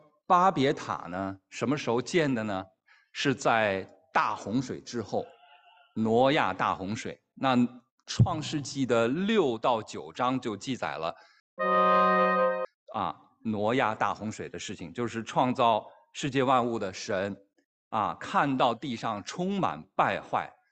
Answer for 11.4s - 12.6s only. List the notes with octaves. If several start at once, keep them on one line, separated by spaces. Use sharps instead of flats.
F#3 C5 D#5